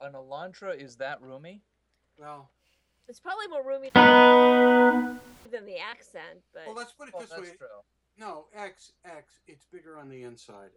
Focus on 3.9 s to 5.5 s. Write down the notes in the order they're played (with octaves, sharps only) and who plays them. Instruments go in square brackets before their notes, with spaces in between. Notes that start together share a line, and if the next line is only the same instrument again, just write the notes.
[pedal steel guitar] B3 D#4 B4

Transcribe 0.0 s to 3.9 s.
An Elantra is that roomy? Well, It's probably more roomy